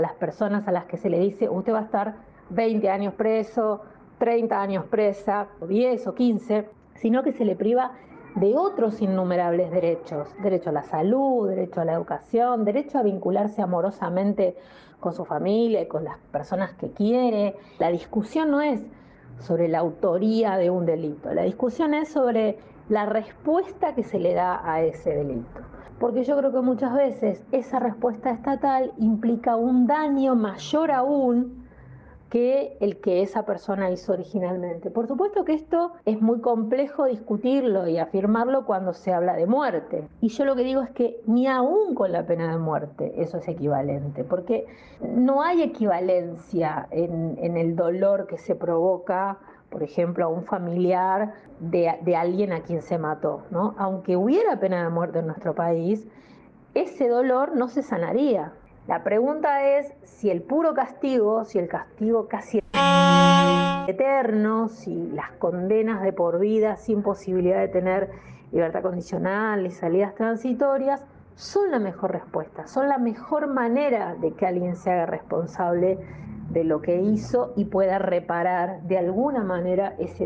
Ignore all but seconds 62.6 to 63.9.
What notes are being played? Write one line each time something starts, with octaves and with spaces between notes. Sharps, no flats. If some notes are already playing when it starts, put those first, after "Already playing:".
F3 C#4 C#5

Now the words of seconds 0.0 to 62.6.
las personas a las que se le dice usted va a estar 20 años preso, 30 años presa, 10 o 15, sino que se le priva de otros innumerables derechos, derecho a la salud, derecho a la educación, derecho a vincularse amorosamente con su familia con las personas que quiere. La discusión no es sobre la autoría de un delito, la discusión es sobre la respuesta que se le da a ese delito. Porque yo creo que muchas veces esa respuesta estatal implica un daño mayor aún que el que esa persona hizo originalmente. Por supuesto que esto es muy complejo discutirlo y afirmarlo cuando se habla de muerte. Y yo lo que digo es que ni aún con la pena de muerte eso es equivalente, porque no hay equivalencia en, el dolor que se provoca por ejemplo, a un familiar de, de, alguien a quien se mató. ¿no? Aunque hubiera pena de muerte en nuestro país, ese dolor no se sanaría. La pregunta es si el puro castigo, si el castigo casi